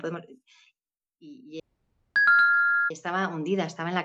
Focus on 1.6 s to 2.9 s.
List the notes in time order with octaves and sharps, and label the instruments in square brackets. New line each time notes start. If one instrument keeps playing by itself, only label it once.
[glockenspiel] G#6
F6
F6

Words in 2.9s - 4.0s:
estaba hundida, estaba en la